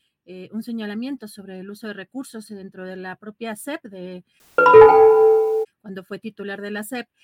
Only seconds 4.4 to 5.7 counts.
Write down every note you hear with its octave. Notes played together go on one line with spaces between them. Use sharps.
B4
B5
A4
G#5
G5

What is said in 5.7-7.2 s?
cuando fue titular de la SEP.